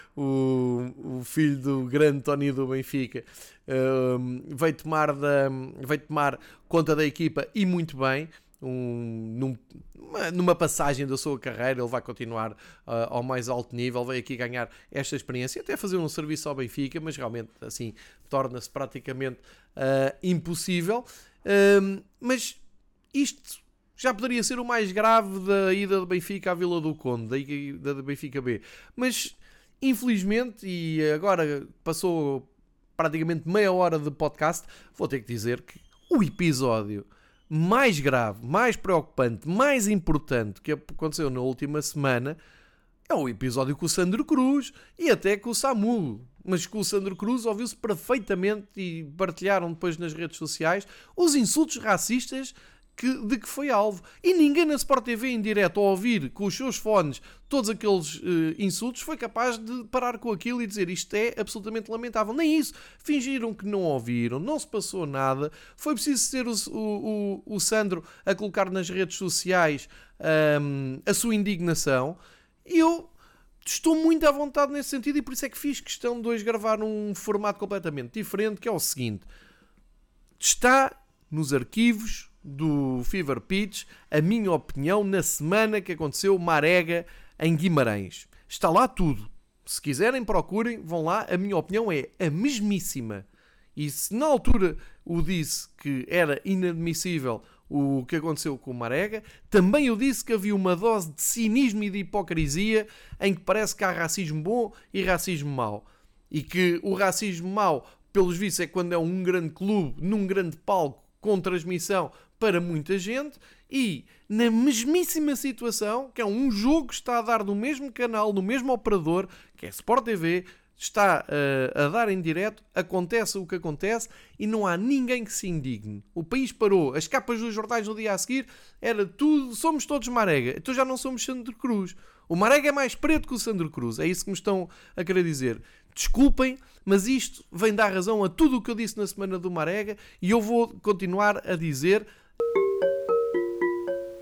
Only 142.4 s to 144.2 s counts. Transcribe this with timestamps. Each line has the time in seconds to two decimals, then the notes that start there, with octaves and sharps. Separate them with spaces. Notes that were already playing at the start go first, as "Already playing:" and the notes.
Already playing: A#4
142.55 G4
142.82 C#5
143.09 A#4
143.34 F4
143.61 F4
143.88 C#5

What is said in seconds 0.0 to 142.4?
o, o, filho do grande Tony do Benfica, veio, tomar da, veio tomar conta da equipa e muito bem um, num, numa passagem da sua carreira, ele vai continuar uh, ao mais alto nível, vai aqui ganhar esta experiência, até fazer um serviço ao Benfica, mas realmente assim torna-se praticamente uh, impossível. Mas isto já poderia ser o mais grave da ida do Benfica à Vila do Conde, da, da Benfica B. Mas infelizmente, e agora passou praticamente meia hora de podcast, vou ter que dizer que o episódio mais grave, mais preocupante, mais importante que aconteceu na última semana é o episódio com o Sandro Cruz e até com o Samu. Mas com o Sandro Cruz ouviu-se perfeitamente e partilharam depois nas redes sociais os insultos racistas que, de que foi alvo. E ninguém na Sport TV em direto ao ouvir com os seus fones todos aqueles uh, insultos foi capaz de parar com aquilo e dizer isto é absolutamente lamentável. Nem isso. Fingiram que não ouviram, não se passou nada. Foi preciso ser o, o, o Sandro a colocar nas redes sociais um, a sua indignação. E eu estou muito à vontade nesse sentido e por isso é que fiz questão de hoje gravar num formato completamente diferente, que é o seguinte. Está nos arquivos do Fever Pitch a minha opinião na semana que aconteceu Marega em Guimarães. Está lá tudo. Se quiserem, procurem, vão lá. A minha opinião é a mesmíssima. E se na altura o disse que era inadmissível o que aconteceu com o Marega, também eu disse que havia uma dose de cinismo e de hipocrisia em que parece que há racismo bom e racismo mau. E que o racismo mau, pelos vistos, é quando é um grande clube, num grande palco, com transmissão para muita gente e na mesmíssima situação, que é um jogo que está a dar no mesmo canal, no mesmo operador, que é Sport TV, está uh, a dar em direto, acontece o que acontece e não há ninguém que se indigne. O país parou, as capas dos jornais no dia a seguir era tudo, somos todos Marega, então já não somos Sandro Cruz. O Marega é mais preto que o Sandro Cruz, é isso que me estão a querer dizer. Desculpem, mas isto vem dar razão a tudo o que eu disse na semana do Marega e eu vou continuar a dizer